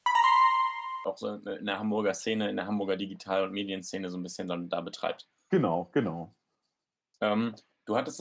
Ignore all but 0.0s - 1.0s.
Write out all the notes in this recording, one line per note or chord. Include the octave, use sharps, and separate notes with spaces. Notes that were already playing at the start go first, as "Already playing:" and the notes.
B5
A#5
C6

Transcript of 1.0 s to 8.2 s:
auch so in der Hamburger Szene, in der Hamburger Digital- und Medienszene so ein bisschen dann da betreibt. Genau, genau. Ähm, du hattest